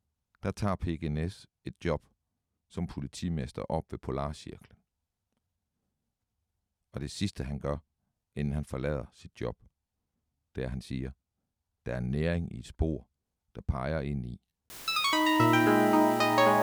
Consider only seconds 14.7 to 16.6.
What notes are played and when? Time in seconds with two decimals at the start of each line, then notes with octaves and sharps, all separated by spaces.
14.88 E6
14.96 D#6
15.04 C#6
15.13 D#4 B5
15.26 A#5
15.39 A#2 E5
15.53 G5
15.67 G#3
15.93 D#4
16.20 G#3 D#5
16.38 C#5
16.46 G#3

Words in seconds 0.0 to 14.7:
der tager PGNS et job som politimester op ved Polarcirklen. Og det sidste, han gør, inden han forlader sit job, det er, han siger, der er næring i et spor, der peger ind i,